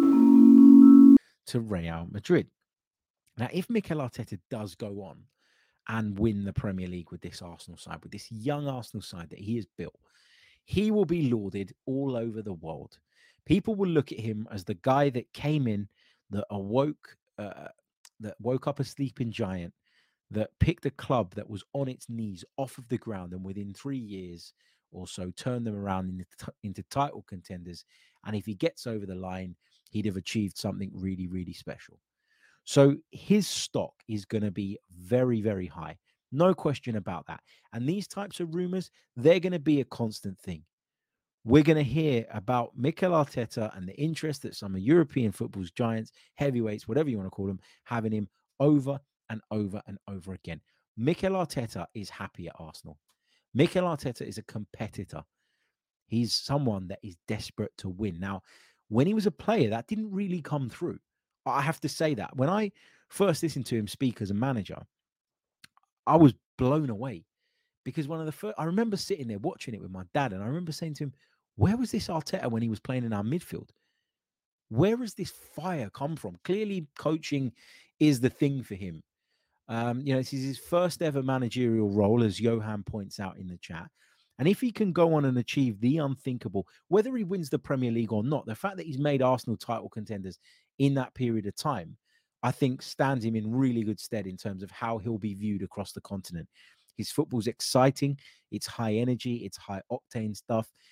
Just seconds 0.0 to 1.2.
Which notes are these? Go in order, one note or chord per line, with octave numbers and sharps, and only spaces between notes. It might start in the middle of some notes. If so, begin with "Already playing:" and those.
Already playing: C#4 E4
A#3
A#3
C#4
E4